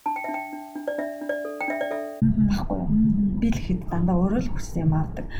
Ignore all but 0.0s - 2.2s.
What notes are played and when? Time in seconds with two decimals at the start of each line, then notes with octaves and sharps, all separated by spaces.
0.06 D4 A5
0.16 G5
0.24 E5
0.29 D4
0.34 G5
0.53 D4
0.75 D4
0.88 D5
0.98 D4 E5
1.21 D4
1.29 D5
1.45 A4
1.61 G5
1.68 D4 E5
1.81 D5
1.91 A4 E5